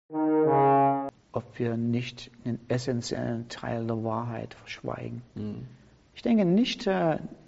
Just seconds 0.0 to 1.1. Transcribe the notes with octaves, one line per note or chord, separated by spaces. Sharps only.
D#3
C#3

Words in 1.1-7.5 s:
ob wir nicht einen essentiellen Teil der Wahrheit verschweigen. Hm. Ich denke nicht, äh,